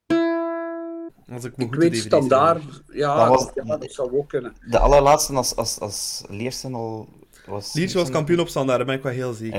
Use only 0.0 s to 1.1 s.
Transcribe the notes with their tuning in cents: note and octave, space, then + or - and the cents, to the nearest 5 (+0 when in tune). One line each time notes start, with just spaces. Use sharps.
E4 +20